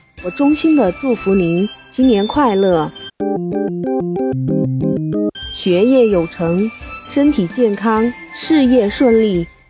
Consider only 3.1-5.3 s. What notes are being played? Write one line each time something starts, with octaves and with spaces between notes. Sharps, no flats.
G#3 D4 G4
F3
G#3 D4 G4
F3
C4 G4
F3
C4 G4
C3
D#3 G3 C4
C3
D#3 G3 C4
D#3
G#3 D#4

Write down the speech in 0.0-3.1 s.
我衷心的祝福您新年快乐，